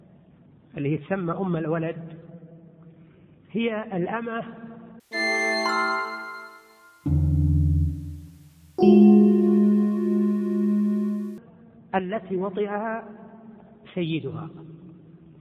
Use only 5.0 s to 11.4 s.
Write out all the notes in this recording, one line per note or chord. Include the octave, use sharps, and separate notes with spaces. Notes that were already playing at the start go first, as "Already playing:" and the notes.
A3 E4 G4 A6 C7
C6 E6 F6
E2 D3 C#4 D4
G#3 F4 F#4